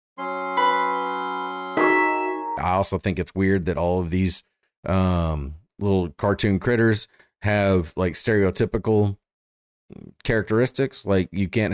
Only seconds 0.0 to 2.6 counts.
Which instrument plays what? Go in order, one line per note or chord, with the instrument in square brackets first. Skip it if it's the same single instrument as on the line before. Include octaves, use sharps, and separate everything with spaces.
[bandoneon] F#3 C#4 C6
[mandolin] B4
[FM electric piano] D#4 F#4 [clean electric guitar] G#4 A#4 C#5 [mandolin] E5